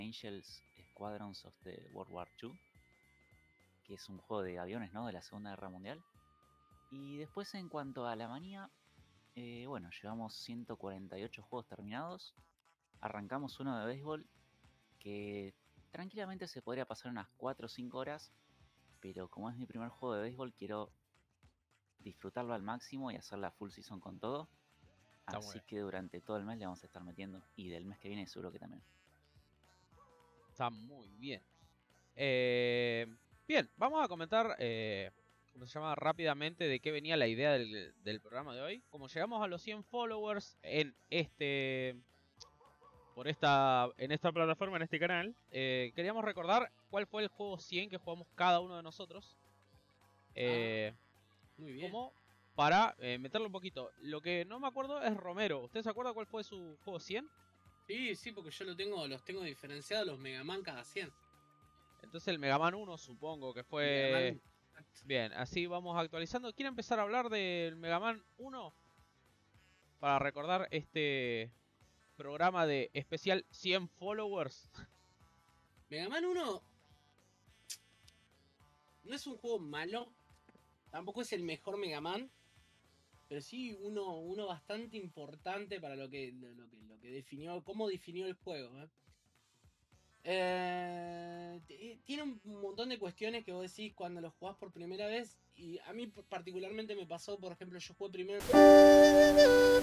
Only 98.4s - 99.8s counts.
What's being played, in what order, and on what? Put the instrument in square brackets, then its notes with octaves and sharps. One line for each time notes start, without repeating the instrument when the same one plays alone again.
[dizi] B4
[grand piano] D4 G4 [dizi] D5
[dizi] D5
B4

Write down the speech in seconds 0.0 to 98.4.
Angels Squadrons of the World War II. Que es un juego de aviones, ¿no? De la Segunda Guerra Mundial. Y después en cuanto a la manía. eh, bueno, llevamos 148 juegos terminados. Arrancamos uno de béisbol. Que tranquilamente se podría pasar unas 4 o 5 horas. Pero como es mi primer juego de béisbol, quiero disfrutarlo al máximo y hacer la full season con todo. Está Así que durante todo el mes le vamos a estar metiendo. Y del mes que viene seguro que también. Está muy bien. Eh, bien, vamos a comentar, eh, ¿cómo se llama? Rápidamente de qué venía la idea del, del programa de hoy. Como llegamos a los 100 followers en este... Por esta, en esta plataforma, en este canal, eh, queríamos recordar cuál fue el juego 100 que jugamos cada uno de nosotros. Eh, Muy bien. como para eh, meterlo un poquito. Lo que no me acuerdo es Romero. ¿Usted se acuerda cuál fue su juego 100? Sí, sí, porque yo lo tengo, los tengo diferenciados los Mega Man cada 100. Entonces el Mega Man 1 supongo que fue... Bien, así vamos actualizando. ¿Quiere empezar a hablar del Mega Man 1? Para recordar este programa de especial 100 followers. Mega Man 1 no es un juego malo, tampoco es el mejor Mega Man, pero sí uno, uno bastante importante para lo que, lo que, lo que definió, cómo definió el juego. ¿eh? Eh, t- tiene un montón de cuestiones que vos decís cuando lo jugás por primera vez. Y a mí particularmente me pasó, por ejemplo, yo jugué primero